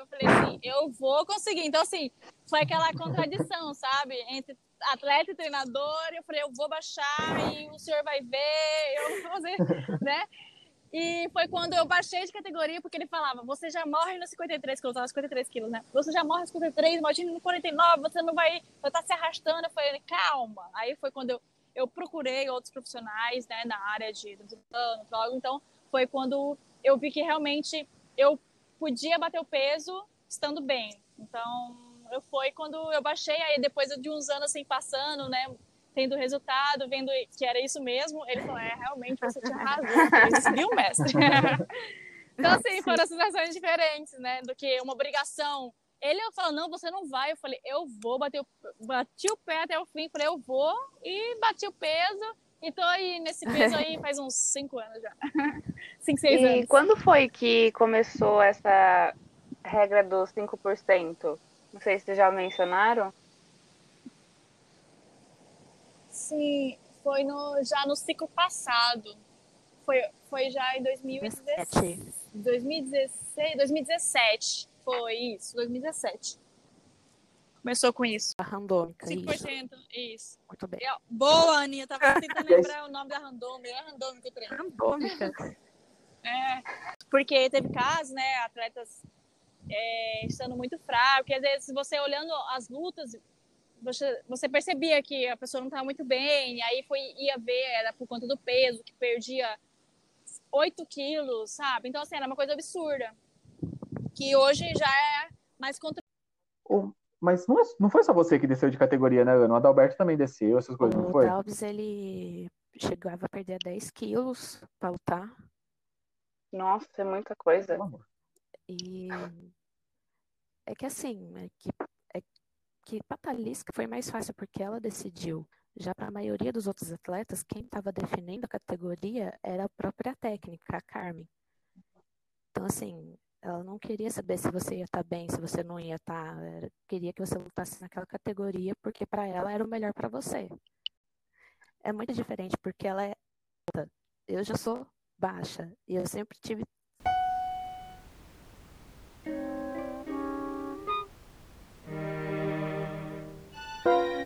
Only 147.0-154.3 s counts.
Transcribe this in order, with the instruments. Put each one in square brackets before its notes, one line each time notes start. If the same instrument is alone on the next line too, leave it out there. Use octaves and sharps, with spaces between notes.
[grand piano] F#5
[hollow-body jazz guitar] A3 D#4 [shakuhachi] C4 [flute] C#5
[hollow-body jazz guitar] E4 D5
[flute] C#4 [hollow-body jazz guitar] D#4 G#4 C#5 [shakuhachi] G4
[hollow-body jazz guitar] G#4 A5 B5 [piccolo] D#6
[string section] D#3 G3
A5 F#6
[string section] C#4 G5 A#6 [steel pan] F4 B4 F5